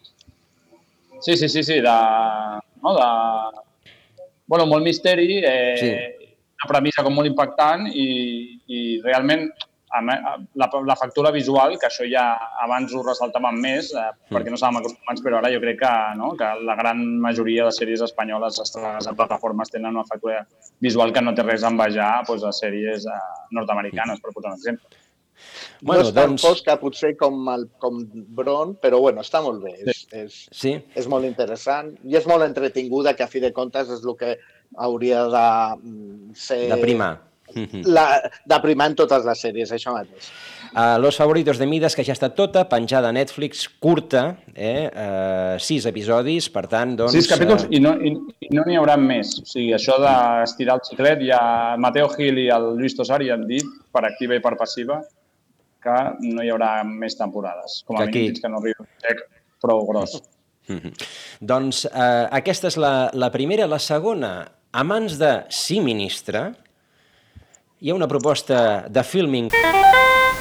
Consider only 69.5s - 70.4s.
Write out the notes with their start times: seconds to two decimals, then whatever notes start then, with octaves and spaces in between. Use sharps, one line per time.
69.53 A#4
69.63 E4
69.73 G4
69.83 G5
69.93 C5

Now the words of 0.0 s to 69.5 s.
Sí, sí, sí, sí, de, no, de, bueno, molt misteri, eh, sí. una premissa com molt impactant i, i realment la, la factura visual, que això ja abans ho ressaltàvem més, eh, mm. perquè no estàvem acostumats, però ara jo crec que, no, que la gran majoria de sèries espanyoles estrenades en plataformes tenen una factura visual que no té res a envejar doncs, a sèries eh, nord-americanes, per posar un exemple. Bueno, no és tan doncs... fosca potser com, el, com Bron, però bueno, està molt bé. És, és, sí. és molt interessant i és molt entretinguda, que a fi de comptes és el que hauria de mm, ser... De primar. La, de primar en totes les sèries, això mateix. Uh, Los favoritos de Midas, que ja està tota, penjada a Netflix, curta, eh? Uh, sis episodis, per tant, doncs... Sis capítols uh... i no n'hi no haurà més. O sigui, això d'estirar el xiclet, ja Mateo Gil i el Lluís Tosar ja han dit, per activa i per passiva, que no hi haurà més temporades, com a que mínim fins que no arribi un xec prou gros. Mm -hmm. Doncs eh, aquesta és la, la primera. La segona, a mans de sí ministre, hi ha una proposta de filming